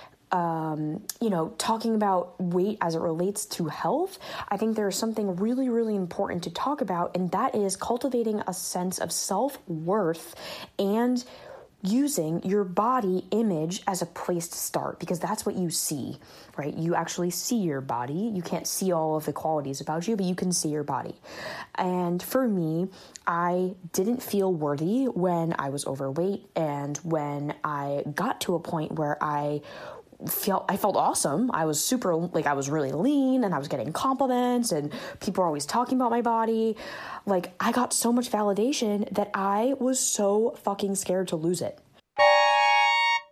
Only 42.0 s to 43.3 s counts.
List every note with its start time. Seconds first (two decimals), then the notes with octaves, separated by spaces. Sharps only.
42.19 D5 G5 G#5 A#5 C#6